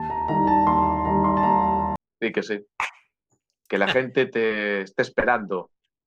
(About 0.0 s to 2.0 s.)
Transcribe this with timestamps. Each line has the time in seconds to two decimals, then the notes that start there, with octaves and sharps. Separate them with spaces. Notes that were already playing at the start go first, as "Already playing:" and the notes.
Already playing: D#2 A5
0.10 A#5
0.28 D#3 G3 A#5
0.47 A5
0.67 D#2 C6
1.05 D#3 G3 A#5
1.24 C6
1.37 A5
1.43 D#2 A#5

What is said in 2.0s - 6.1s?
Sí que sí. Que la gente te esté esperando.